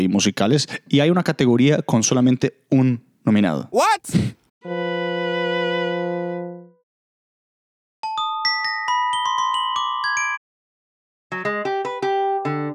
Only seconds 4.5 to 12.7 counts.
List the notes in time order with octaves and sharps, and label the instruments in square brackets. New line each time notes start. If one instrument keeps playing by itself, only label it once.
[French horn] F3 [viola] B4
[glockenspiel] A5
D#6
B6
A#6
B5
G7
C6
C6
F#7
D6
G#6
D7
[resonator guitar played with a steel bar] F#3
G#3
G4
B4
G4
D3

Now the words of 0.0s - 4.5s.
y musicales, y hay una categoría con solamente un nominado. What?